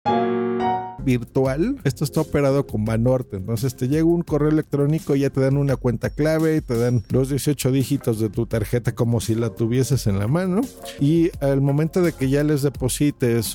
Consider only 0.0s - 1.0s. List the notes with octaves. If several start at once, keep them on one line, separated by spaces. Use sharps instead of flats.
A#2 F#3 F5 G#5
F#5 A#5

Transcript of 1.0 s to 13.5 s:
virtual. Esto está operado con Banorte. Entonces te llega un correo electrónico, ya te dan una cuenta clave y te dan los 18 dígitos de tu tarjeta como si la tuvieses en la mano. Y al momento de que ya les deposites